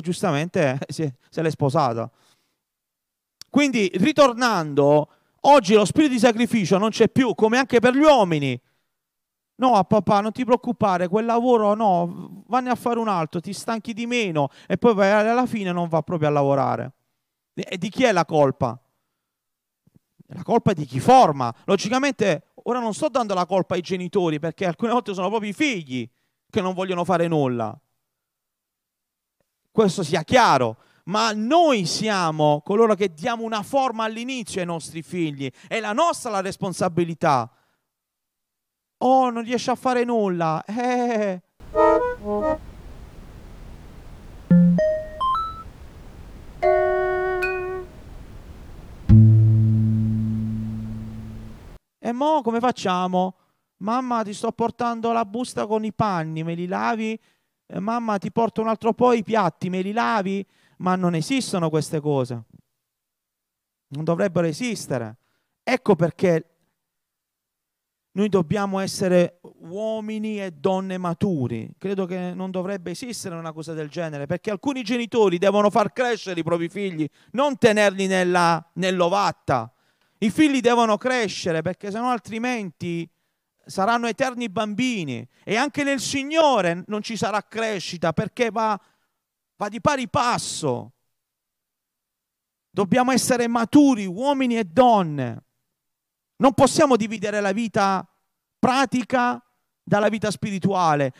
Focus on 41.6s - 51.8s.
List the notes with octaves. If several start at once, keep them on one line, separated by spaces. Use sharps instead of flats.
E4 A4 A#4 D#5
B4
G#3
G#2 C#4 D#4 D#5
F3
D#5
C6
E6
F#4 D#5 F5
F#6 D#7
A2 A3